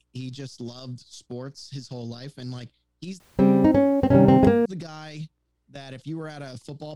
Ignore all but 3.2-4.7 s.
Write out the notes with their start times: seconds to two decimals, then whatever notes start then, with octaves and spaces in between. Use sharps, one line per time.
3.39 C#3 G3 C4
3.64 D#4
3.75 C#4
4.03 C4
4.10 C3 D#3 G3 C#4
4.28 C4
4.43 G#3
4.47 A#3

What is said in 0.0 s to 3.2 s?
he just loved sports his whole life, and like he's